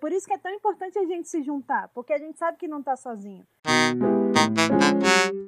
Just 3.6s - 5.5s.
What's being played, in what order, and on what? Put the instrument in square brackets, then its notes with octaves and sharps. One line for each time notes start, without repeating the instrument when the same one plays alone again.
[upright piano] B2 [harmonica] D#3
[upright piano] G#3 B3 E4 G4
[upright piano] A2 [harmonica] D#3
[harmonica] E3
[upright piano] F3 G#3 C#4
[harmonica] D3
[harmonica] F#3 [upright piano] G3